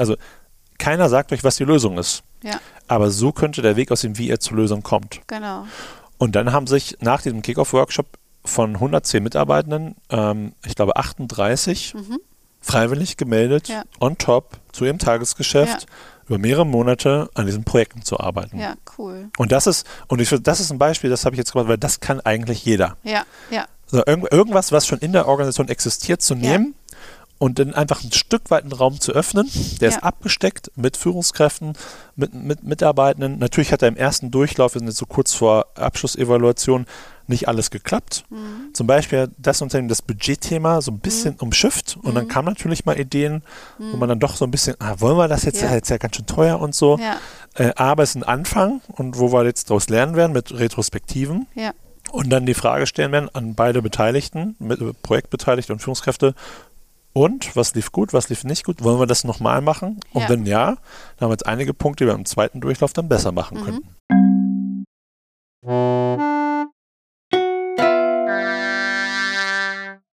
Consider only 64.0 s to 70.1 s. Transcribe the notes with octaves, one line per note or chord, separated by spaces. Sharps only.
G3 C4
B2
D4
F#4
B3 F4 E5 F5
G3